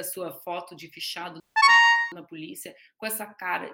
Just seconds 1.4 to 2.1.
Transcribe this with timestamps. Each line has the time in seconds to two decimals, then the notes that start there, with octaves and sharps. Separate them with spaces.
1.56 A5
1.62 C#6
1.68 A#5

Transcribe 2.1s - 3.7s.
na polícia com essa cara